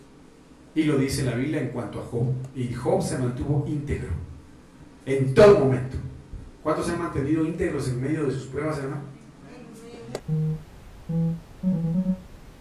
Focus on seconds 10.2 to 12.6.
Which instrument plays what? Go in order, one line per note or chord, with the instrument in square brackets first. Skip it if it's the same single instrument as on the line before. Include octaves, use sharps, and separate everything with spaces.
[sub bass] D#3
E3
F#3
E3
E3
F#3
F#3